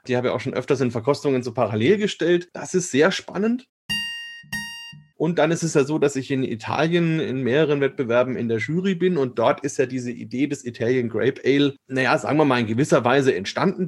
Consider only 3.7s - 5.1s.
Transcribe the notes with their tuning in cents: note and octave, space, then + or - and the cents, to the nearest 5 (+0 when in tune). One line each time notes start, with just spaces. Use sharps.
A#5 +0
A#5 +0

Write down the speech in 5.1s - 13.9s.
Und dann ist es ja so, dass ich in Italien in mehreren Wettbewerben in der Jury bin und dort ist ja diese Idee des Italian Grape Ale, naja, sagen wir mal in gewisser Weise entstanden.